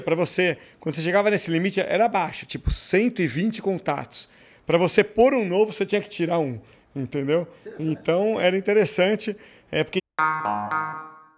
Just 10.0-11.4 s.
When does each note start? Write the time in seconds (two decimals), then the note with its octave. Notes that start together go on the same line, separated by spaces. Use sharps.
10.19 D#3
10.45 G#2
10.71 D#3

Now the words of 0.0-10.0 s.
para você, quando você chegava nesse limite, era baixo, tipo 120 contatos. Para você pôr um novo, você tinha que tirar um, entendeu? Então era interessante, é porque